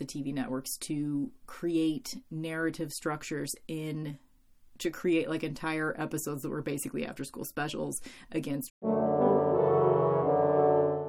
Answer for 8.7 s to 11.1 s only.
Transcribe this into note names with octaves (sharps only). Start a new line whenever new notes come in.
F#2 D3 F#3 A3
G3 B3
F#2 C#3 E3 F#4 A4
F#2 D3
F#4 A4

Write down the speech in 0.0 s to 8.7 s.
TV networks to create narrative structures in to create like entire episodes that were basically after school specials against